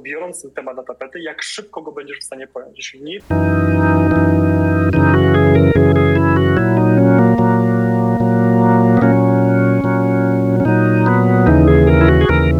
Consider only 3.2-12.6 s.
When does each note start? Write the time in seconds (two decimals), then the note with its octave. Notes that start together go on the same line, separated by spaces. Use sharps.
3.30 F#2 E3 D#4
4.11 F#2 E3
4.93 F#2 C#3 E3 D#4
5.14 F#4
5.34 G#4
5.55 A#4
5.75 F#2 C#3 E3 G#4
5.96 G#4
6.16 E4
6.36 F#4
6.57 A#2 F#3 E4
6.77 D#4
6.97 C#4
7.19 A#3
7.38 A#2 F#3
8.20 A#2 F#3
8.97 B3
9.02 A#2 F#3 C#4
9.84 A#2 F#3
10.60 C#4
10.65 A#2 F#3 D#4
11.06 B3
11.46 D#2 C#3 E3 D#4
11.68 G#4
11.87 A#4
12.01 E4
12.08 F#4
12.21 G#4
12.29 D#2 C#3 E3 A#4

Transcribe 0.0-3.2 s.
biorąc ten temat na tapety, jak szybko go będziesz w stanie pojąć. Jeśli nie